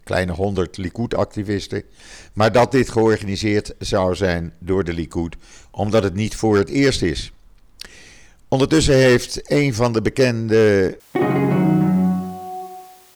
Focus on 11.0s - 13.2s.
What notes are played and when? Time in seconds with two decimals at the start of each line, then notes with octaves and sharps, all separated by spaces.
11.16 F#4
11.21 F#2 C#3 G#3 G#4
11.30 F#4
11.36 G#4
11.50 F#2 D#3 F#3 F#4
11.81 F#2 F#3